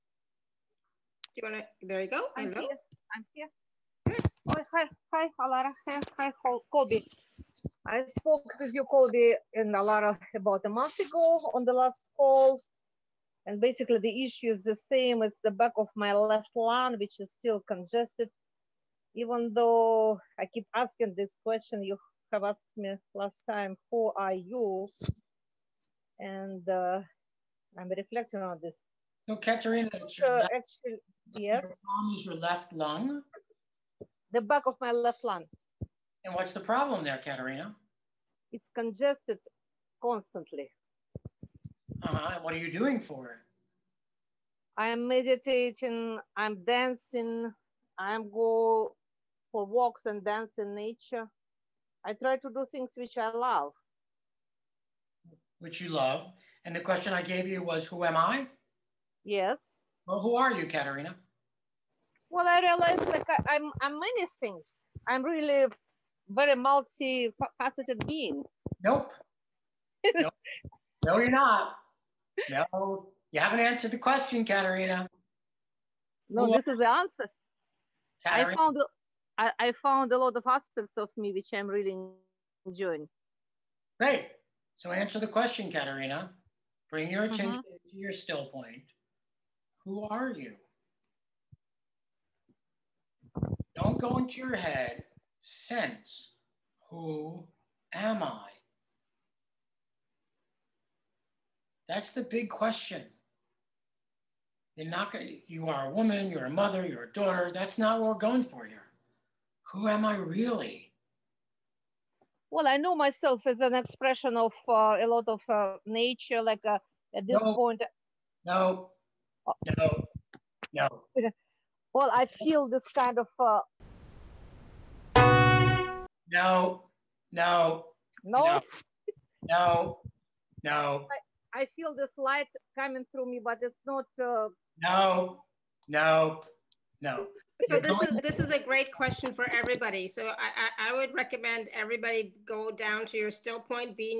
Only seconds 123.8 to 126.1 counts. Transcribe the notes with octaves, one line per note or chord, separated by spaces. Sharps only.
C2 A#2 B3 D4 F#4